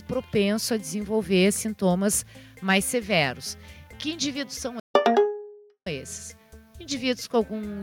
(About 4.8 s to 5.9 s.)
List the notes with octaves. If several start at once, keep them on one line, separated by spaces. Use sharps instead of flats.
D5
A#3
G#4